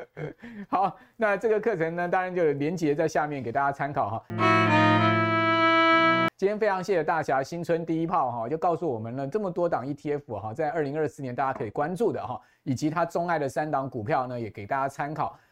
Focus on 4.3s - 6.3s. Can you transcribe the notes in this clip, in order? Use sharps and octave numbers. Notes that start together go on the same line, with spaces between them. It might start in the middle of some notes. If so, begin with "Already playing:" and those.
Already playing: A2 F3
E4 F#4
D#4 F4
E4
B2 F#3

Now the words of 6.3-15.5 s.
今天非常谢谢大侠新春第一炮哈，就告诉我们了这么多档 ETF 哈，在二零二四年大家可以关注的哈。以及他钟爱的三档股票呢，也给大家参考。